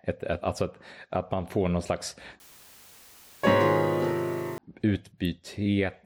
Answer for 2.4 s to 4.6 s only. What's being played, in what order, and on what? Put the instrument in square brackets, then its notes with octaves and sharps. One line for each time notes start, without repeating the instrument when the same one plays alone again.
[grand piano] G#2 C#5 [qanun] B2 G#3 D5
[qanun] D#3 F4 G#4
C3 A4 A#4